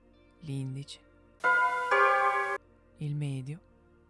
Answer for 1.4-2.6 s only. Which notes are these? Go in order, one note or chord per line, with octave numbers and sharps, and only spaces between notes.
B4 F5
G4 C5 C#5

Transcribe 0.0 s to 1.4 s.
l'indice,